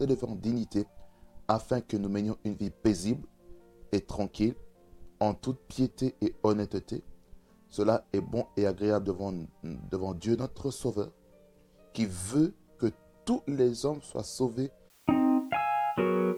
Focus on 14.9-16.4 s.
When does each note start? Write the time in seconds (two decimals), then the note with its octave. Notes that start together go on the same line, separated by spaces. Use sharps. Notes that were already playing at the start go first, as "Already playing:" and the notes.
15.09 C4 D#4
15.52 F5 G#5 E6
15.98 F#3 B3 F#4 G#4 A#4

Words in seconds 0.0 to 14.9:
élevés en dignité, afin que nous menions une vie paisible et tranquille, en toute piété et honnêteté. Cela est bon et agréable devant, Dieu notre Sauveur, qui veut que tous les hommes soient sauvés